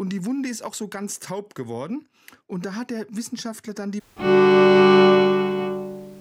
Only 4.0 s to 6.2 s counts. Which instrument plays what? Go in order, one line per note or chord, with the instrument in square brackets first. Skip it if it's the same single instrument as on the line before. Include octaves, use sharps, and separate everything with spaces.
[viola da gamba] D3 G3 F#4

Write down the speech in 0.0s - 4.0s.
Und die Wunde ist auch so ganz taub geworden. Und da hat der Wissenschaftler dann die